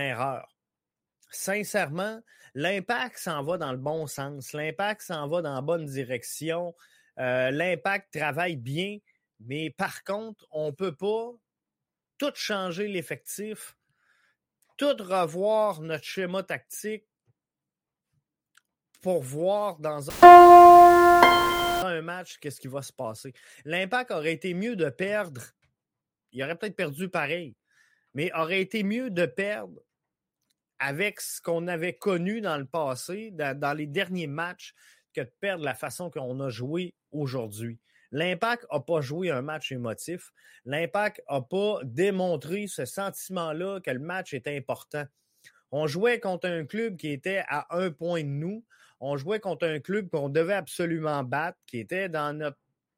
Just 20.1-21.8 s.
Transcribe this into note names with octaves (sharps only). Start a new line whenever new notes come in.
F4
C6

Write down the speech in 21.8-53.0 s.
un match qu'est-ce qui va se passer. L'impact aurait été mieux de perdre. Il aurait peut-être perdu pareil, mais aurait été mieux de perdre avec ce qu'on avait connu dans le passé, dans, les derniers matchs, que de perdre la façon qu'on a joué aujourd'hui. L'impact a pas joué un match émotif. L'impact a pas démontré ce sentiment-là que le match est important. On jouait contre un club qui était à un point de nous. On jouait contre un club qu'on devait absolument battre, qui était dans notre